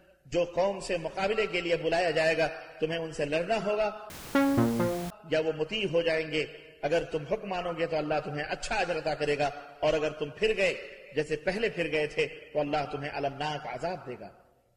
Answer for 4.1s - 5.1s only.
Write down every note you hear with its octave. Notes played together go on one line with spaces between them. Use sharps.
C#4
A#2
F3